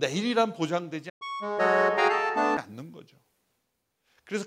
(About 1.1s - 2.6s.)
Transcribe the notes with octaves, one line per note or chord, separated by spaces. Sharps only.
C#6
G#3
F#3 G#3 F#4 A4 C#5 D#5
F#4 G#4 F5 G5 G#5 A#5
A4 A5
A3 B3 D4 A5